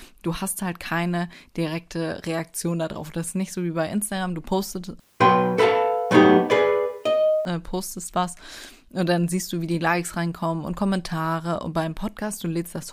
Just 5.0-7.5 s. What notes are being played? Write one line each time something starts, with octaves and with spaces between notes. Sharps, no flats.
B2 F#3 B4 G5 C6
A4 B4 E5 F5 A5
F#3 A3 B3 C4 D#4 G4
G#4 B4 D5
D#5